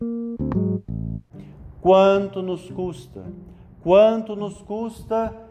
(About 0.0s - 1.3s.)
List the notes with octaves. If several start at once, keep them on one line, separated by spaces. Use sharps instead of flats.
A#3
D2 C4
G#2 F#3 G#3
A1